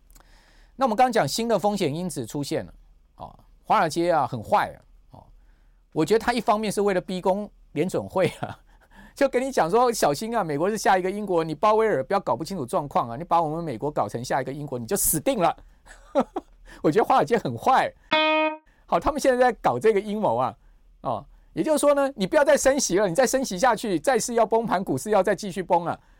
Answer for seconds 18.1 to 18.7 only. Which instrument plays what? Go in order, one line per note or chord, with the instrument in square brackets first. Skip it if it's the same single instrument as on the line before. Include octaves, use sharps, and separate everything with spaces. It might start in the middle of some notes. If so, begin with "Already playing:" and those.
[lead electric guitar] D#4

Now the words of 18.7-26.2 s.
好，他们现在在搞这个阴谋啊，哦，也就是说呢，你不要再升息了，你再升息下去，债市要崩盘，股市要再继续崩了，